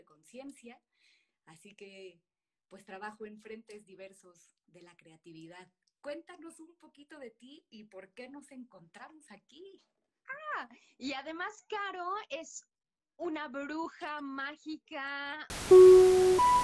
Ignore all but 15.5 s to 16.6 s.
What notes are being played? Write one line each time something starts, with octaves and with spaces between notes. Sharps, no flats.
F#4
B5